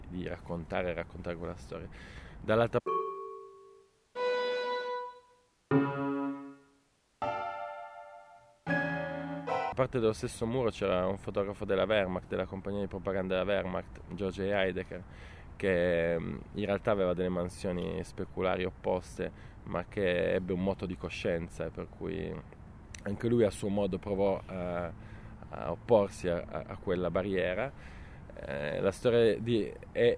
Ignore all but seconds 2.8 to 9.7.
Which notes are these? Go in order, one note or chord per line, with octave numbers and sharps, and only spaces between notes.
G4 A4 C#6
B4
C#3
D5 F5 G5 A5 E6
E2 C#3 C#4 D4 G#6 D#7
B4 C5 E5 F#5 G5 A#5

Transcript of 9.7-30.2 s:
parte dello stesso muro c'era un fotografo della Wehrmacht, della compagnia di propaganda della Wehrmacht, George Heidegger, che mm, in realtà aveva delle mansioni speculari opposte, ma che ebbe un moto di coscienza, per cui anche lui a suo modo provò a, a opporsi a, a quella barriera eh, la storia di, e,